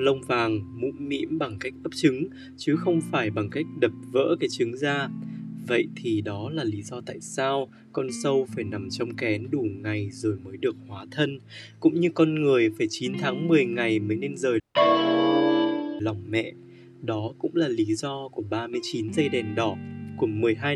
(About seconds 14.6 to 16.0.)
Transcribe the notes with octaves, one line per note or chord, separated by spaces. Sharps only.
G2 C#3 A#3 E4 D5 E5 B5 C#6
D4